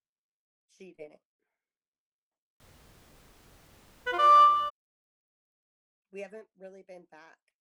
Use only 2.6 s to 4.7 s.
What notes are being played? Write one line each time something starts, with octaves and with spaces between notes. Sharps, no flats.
B4
F4
D5